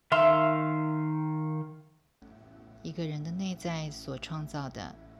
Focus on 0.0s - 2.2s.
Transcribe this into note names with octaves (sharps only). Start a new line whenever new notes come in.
D#3 E5 F5 C6